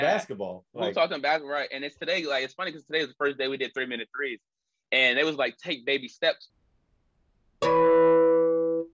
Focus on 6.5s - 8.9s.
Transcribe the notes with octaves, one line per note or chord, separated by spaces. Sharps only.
E3 B4 C#5